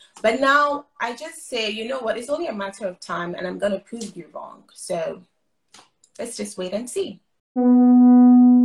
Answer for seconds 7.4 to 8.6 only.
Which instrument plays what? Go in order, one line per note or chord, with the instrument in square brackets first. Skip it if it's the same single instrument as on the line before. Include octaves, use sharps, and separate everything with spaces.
[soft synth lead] B3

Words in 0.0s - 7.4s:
But now I just say, you know what? It's only a matter of time, and I'm gonna prove you wrong. So let's just wait and see.